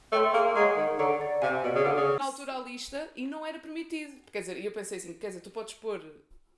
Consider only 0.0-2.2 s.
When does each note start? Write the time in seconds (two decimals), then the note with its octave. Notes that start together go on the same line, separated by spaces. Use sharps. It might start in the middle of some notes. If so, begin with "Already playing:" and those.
0.12 A3 C#5 E5 G5 C6
0.34 A#3 G#4
0.55 G#3 C#5 F#5 A#5 C#6
0.77 D#3 G#4
0.98 D3 C#5 F#5 A#5 C#6
1.21 D5
1.42 C3 F5 G#5
1.64 B2 D5
1.75 C#3
1.85 D3 F5 G#5
1.97 C#3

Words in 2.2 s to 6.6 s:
na altura a lista e não era permitido. Quer dizer, eu pensei assim, quer dizer, tu podes pôr